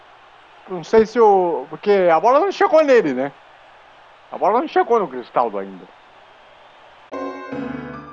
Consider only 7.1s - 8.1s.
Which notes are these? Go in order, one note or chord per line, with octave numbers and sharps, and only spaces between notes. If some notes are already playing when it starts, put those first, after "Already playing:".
C#4 F#4 C5
D2 B3
D6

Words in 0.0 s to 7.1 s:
Não sei se o. Porque a bola não chegou nele, né? A bola não chegou no Cristaldo ainda.